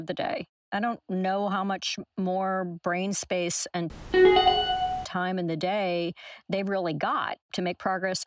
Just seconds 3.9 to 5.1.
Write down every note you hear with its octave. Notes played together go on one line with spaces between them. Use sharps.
F#4
G#4
F#5
F#5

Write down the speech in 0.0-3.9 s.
of the day. I don't know how much more brain space and